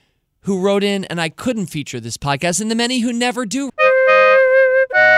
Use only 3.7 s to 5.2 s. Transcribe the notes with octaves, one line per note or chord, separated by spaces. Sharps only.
C5 D#5
D#5
C5
D#5 F#5